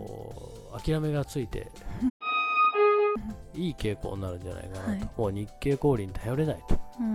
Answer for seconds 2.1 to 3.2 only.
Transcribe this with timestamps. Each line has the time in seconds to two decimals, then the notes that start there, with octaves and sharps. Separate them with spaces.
2.23 D#6
2.75 G#4